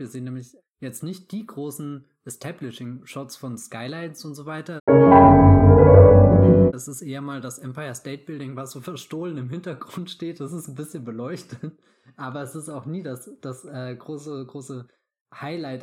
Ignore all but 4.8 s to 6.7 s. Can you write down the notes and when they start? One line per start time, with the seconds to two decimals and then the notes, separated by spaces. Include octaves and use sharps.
4.88 C#3 A#4 C#5
5.06 F#2
5.11 G5 B5
5.23 G1
5.41 G1
5.59 G1
5.69 A#4
5.77 G1 B4
5.87 C#5
5.94 G1 B4 D5
6.13 F#2
6.31 F#3
6.48 F#3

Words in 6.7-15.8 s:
Es ist eher mal das Empire State Building, was so verstohlen im Hintergrund steht. Das ist ein bisschen beleuchtet. Aber es ist auch nie das, das äh, große, große Highlight.